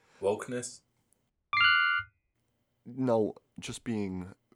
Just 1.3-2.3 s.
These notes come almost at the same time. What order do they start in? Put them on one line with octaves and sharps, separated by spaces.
D6 C7 F6 F#6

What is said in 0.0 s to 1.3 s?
Wokeness.